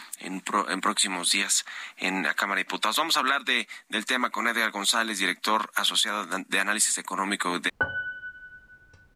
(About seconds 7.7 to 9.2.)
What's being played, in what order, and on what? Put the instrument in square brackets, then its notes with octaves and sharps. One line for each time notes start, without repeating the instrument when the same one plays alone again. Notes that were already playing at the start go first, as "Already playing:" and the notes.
[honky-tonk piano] F#6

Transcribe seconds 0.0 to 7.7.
en, en próximos días en la Cámara de Diputados. Vamos a hablar de, del tema con Edgar González, director asociado de análisis económico de